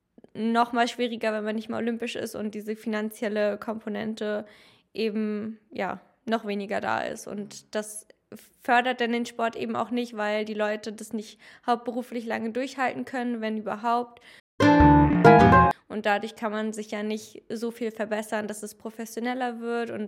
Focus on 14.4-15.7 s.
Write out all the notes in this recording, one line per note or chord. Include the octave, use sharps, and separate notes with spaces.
E3 D4 C5
D2 D3
F3 G#3 D4
D#3 G#3 A3 E4 A#4 F5 G#5
E2 G#2 B2 F3 B3 G4
F#3 C5